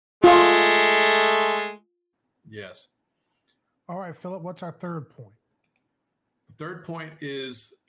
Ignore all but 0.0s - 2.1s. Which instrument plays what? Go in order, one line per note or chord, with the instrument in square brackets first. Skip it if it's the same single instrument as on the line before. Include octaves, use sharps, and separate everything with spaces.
[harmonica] G#3 A3 [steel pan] F4